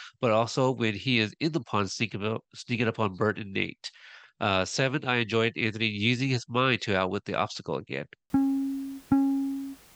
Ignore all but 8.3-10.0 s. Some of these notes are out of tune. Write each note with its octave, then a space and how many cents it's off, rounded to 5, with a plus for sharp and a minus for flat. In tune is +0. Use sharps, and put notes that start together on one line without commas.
C#4 -30
C#4 -20